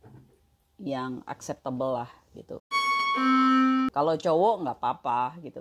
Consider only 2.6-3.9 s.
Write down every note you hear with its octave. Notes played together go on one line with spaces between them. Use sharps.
C#6
C4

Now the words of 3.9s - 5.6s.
Kalau cowok nggak apa-apa gitu.